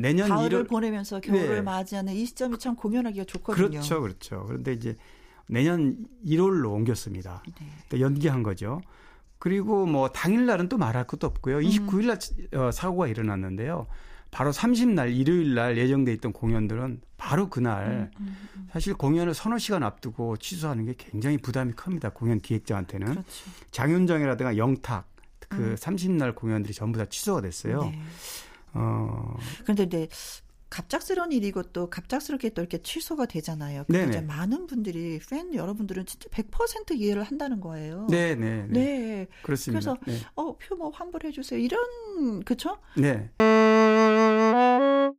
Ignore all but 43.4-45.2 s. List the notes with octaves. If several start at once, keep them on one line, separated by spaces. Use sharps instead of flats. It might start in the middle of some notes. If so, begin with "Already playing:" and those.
Already playing: A3
B3
C#4